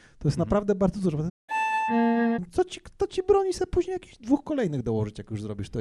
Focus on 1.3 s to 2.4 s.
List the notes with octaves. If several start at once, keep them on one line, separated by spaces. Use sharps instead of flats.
A5
A#3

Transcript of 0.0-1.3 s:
To jest mhm. naprawdę bardzo dużo.